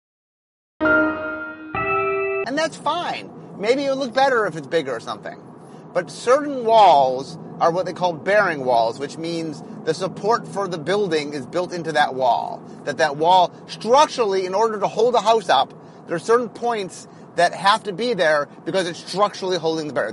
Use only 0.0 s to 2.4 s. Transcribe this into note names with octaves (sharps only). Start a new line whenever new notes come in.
D#4 F6
G4 E5